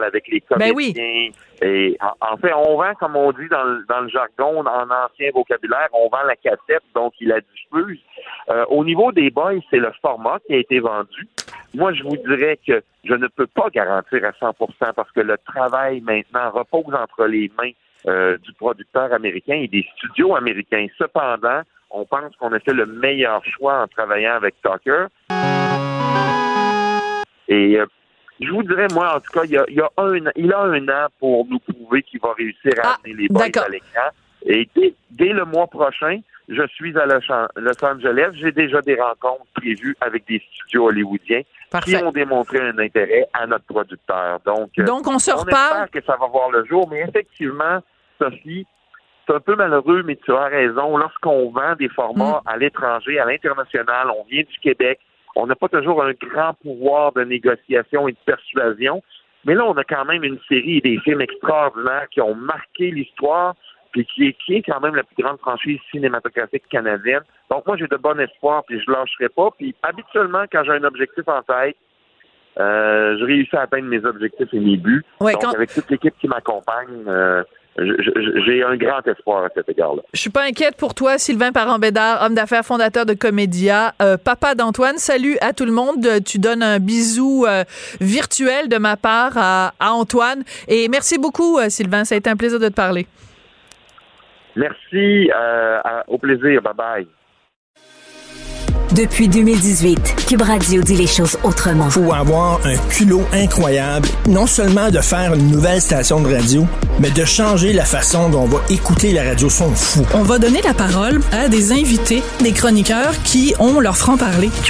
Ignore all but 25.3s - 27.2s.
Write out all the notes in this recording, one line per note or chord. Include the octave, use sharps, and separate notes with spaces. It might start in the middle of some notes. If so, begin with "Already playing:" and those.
Already playing: F#3 G#4
C#3
C#3
B3
G4
B3 G#4
G#3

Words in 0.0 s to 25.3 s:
avec les Ben comédiens. oui. Et en, en fait, on vend, comme on dit dans, le- dans le jargon, en ancien vocabulaire, on vend la cassette, donc il la diffuse. Euh, au niveau des boys, c'est le format qui a été vendu. Moi, je vous dirais que je ne peux pas garantir à 100% parce que le travail maintenant repose entre les mains euh, du producteur américain et des studios américains. Cependant, on pense qu'on a fait le meilleur choix en travaillant avec Tucker.